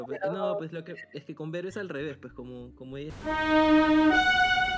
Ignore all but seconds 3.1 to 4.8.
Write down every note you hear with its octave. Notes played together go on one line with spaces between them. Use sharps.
D#4
F#5